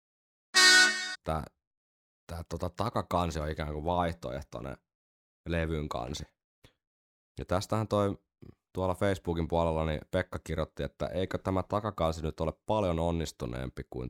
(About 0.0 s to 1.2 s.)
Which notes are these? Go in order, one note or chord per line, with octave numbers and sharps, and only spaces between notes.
A3 D#4 F#4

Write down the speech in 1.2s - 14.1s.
että tämä tota, takakansi on ikään kuin vaihtoehtoinen levyn kansi. Ja tästähän toi tuolla Facebookin puolella niin Pekka kirjoitti, että eikö tämä takakansi nyt ole paljon onnistuneempi kuin